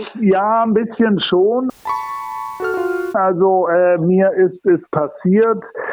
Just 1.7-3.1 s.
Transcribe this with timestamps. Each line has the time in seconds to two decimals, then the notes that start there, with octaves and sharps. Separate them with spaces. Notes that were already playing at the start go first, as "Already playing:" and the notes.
1.85 A5 B5 C#6
2.60 F#4 A4 F6
2.74 F4 F#4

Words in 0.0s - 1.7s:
Ich, ja, ein bisschen schon.